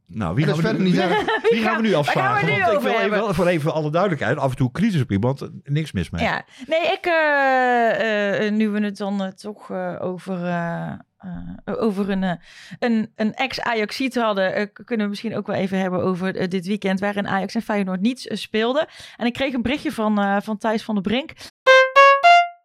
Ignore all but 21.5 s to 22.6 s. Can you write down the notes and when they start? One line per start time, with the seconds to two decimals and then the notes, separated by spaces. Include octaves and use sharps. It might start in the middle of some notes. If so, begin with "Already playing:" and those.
21.67 C5
21.96 C#5
22.24 F5